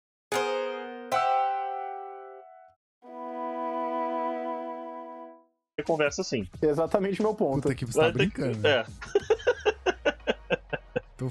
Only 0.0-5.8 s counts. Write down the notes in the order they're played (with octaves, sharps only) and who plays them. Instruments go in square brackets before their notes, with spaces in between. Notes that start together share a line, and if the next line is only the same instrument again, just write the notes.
[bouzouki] B3 A#4 C5 [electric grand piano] G#4
[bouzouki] G4 C5 [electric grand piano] E5 F#5 E6
[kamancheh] B3 E4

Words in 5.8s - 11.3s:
a conversa assim. Exatamente o meu ponto. Puta que você tá Vai que- brincando. né? É. Tô